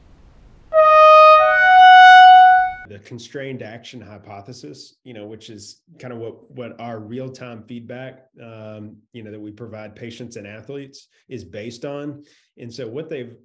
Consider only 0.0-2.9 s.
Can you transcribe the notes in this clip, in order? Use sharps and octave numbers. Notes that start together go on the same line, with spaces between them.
D#5
F#5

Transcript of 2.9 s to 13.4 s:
the constrained action hypothesis you know which is kind of what what our real-time feedback um, you know that we provide patients and athletes is based on and so what they've